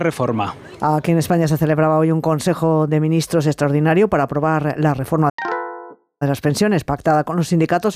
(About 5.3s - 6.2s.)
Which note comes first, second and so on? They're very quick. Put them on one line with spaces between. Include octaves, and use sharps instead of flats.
A#5 G5 F4 A4 B4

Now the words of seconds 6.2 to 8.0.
de las pensiones pactada con los sindicatos.